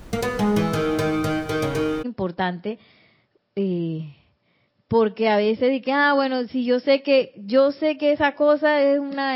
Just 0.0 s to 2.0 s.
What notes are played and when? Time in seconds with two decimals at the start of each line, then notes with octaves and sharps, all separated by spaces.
0.13 A#3
0.22 B3
0.39 G#3
0.56 E3
0.73 D#3
0.99 D#3
1.24 D#3
1.49 D#3
1.62 C#3
1.75 D#3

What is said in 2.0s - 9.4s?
importante eh, porque a veces dicen, ah, bueno, si yo sé que yo sé que esa cosa es una